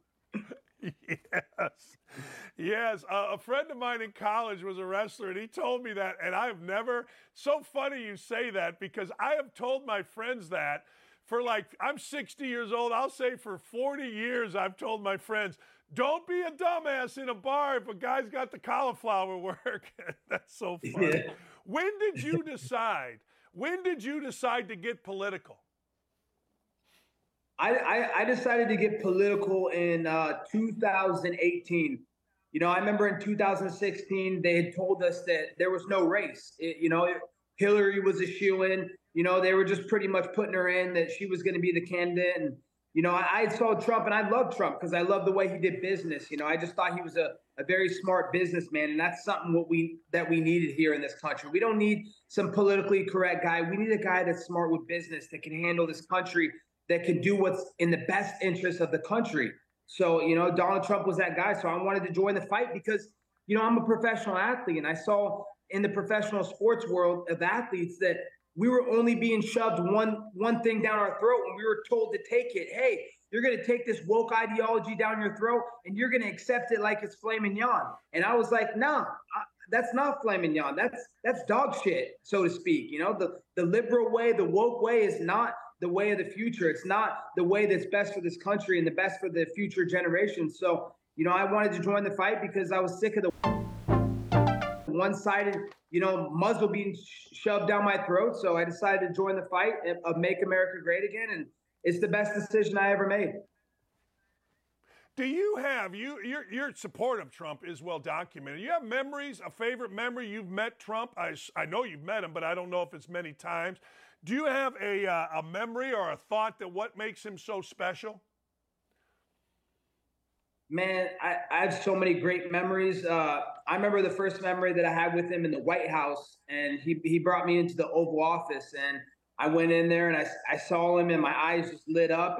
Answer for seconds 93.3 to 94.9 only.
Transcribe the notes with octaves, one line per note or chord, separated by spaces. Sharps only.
A#1 A2 G3 A5 C6
A1 A2 G3 C4 F4
A#1 A#2 G3 D4 F5 A5
E5 G5
D5 F5